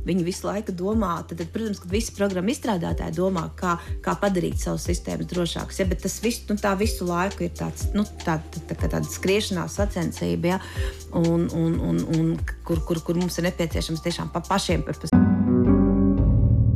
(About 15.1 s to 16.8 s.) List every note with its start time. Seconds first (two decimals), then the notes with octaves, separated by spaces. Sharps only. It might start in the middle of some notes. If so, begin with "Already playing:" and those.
15.13 G2 F#3 G#3 B3
15.47 B2
15.65 F#1 G3 C#4
16.17 D#1 G#1